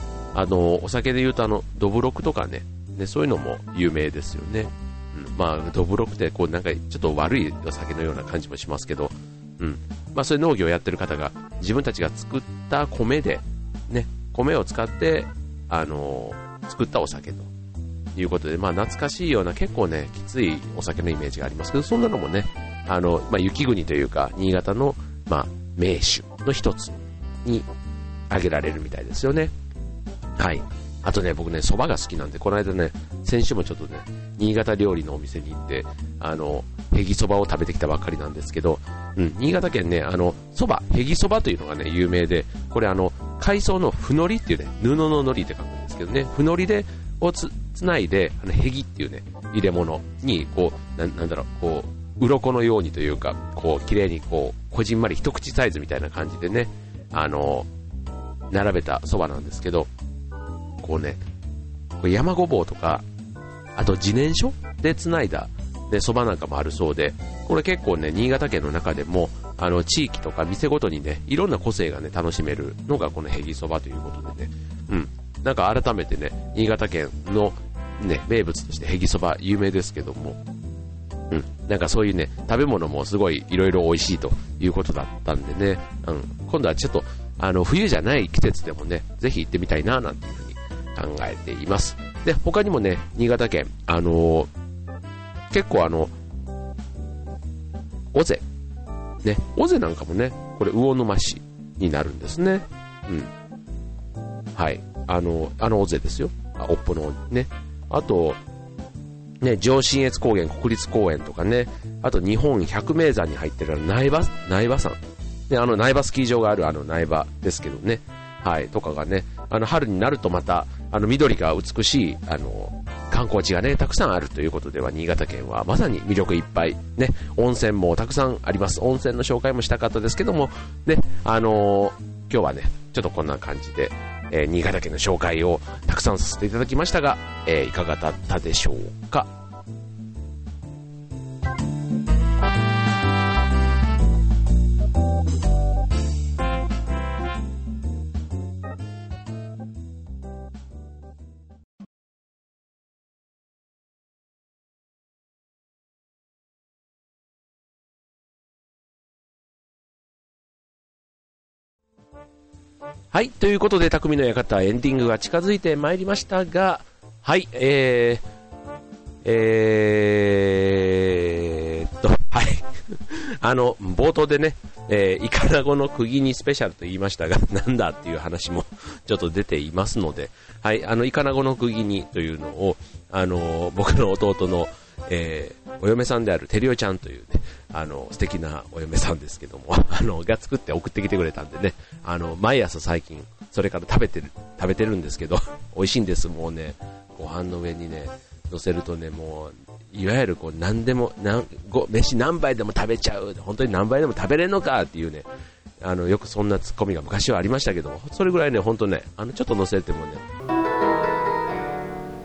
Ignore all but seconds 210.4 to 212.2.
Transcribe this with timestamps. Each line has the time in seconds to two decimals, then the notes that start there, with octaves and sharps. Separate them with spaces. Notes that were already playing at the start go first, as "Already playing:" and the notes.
Already playing: C3 C#5
210.49 E4 F#4
210.65 A4 B4
210.81 C3 E3 G#3 G#4 A#4
211.03 A4 B4
211.25 G#4 A#4
211.47 D3 F#3 A#3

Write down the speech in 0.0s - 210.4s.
あの、お酒で言うとあの、ドブロクとかね、ね、そういうのも有名ですよね。うん、まあ、どぶろくってこうなんかちょっと悪いお酒のような感じもしますけど、うん。まあ、そういう農業をやってる方が自分たちが作った米で、ね、米を使って、あのー、作ったお酒ということで、まあ、懐かしいような結構ね、きついお酒のイメージがありますけど、そんなのもね、あの、まあ、雪国というか、新潟の、まあ、名手の一つに挙げられるみたいですよね。はい。あとね、僕ね、蕎麦が好きなんで、この間ね、先週もちょっとね、新潟料理のお店に行って、あの、へぎそばを食べてきたばっかりなんですけど、うん、新潟県ね、あの、蕎麦、へぎそばというのがね、有名で、これあの、海藻のふのりっていうね、布ののりって書くんですけどね、ふのりで、をつ、つないで、あの、へぎっていうね、入れ物に、こう、ななんだろう、こう、鱗のようにというか、こう、綺麗にこう、こじんまり一口サイズみたいな感じでね、あの、並べた蕎麦なんですけど、こうね、これ山ごぼうとか、あと自然書で繋いだ、ね、蕎麦なんかもあるそうで、これ結構ね、新潟県の中でも、あの、地域とか店ごとにね、いろんな個性がね、楽しめるのがこのヘギ蕎麦ということでね、うん。なんか改めてね、新潟県のね、名物としてヘギ蕎麦有名ですけども、うん。なんかそういうね、食べ物もすごいいろいろ美味しいということだったんでね、うん。今度はちょっと、あの、冬じゃない季節でもね、ぜひ行ってみたいな、なんていう考えています。で、他にもね、新潟県、あのー、結構あの、尾瀬。ね、尾瀬なんかもね、これ魚沼市になるんですね。うん。はい。あの、あの尾瀬ですよ。あ、おっぽのね。あと、ね、上信越高原国立公園とかね、あと日本百名山に入ってる苗場、苗場山。ね、あの苗場スキー場があるあの苗場ですけどね。はい、とかがね、あの春になるとまた、あの緑が美しい、あの、観光地がね、たくさんあるということでは、新潟県はまさに魅力いっぱい、ね、温泉もたくさんあります。温泉の紹介もしたかったですけども、ね、あのー、今日はね、ちょっとこんな感じで、えー、新潟県の紹介をたくさんさせていただきましたが、えー、いかがだったでしょうかはい、ということで、匠の館エンディングが近づいてまいりましたが、はい、えー、えーっと、はい。あの、冒頭でね、えー、イカナゴの釘にスペシャルと言いましたが、 なんだっていう話もちょっと出ていますので、はい、あの、イカナゴの釘にというのを、あの、僕の弟の、えー、お嫁さんであるテリオちゃんというね、あの、素敵なお嫁さんですけども、あの、が作って送ってきてくれたんでね、あの、毎朝最近、それから食べてる、食べてるんですけど、美味しいんです、もうね、ご飯の上にね、乗せるとね、もう、いわゆるこう、何でも、なんご飯何杯でも食べちゃう、本当に何杯でも食べれんのかっていうね、あの、よくそんなツッコミが昔はありましたけども、それぐらいね、本当ね、あの、ちょっと乗せてもね、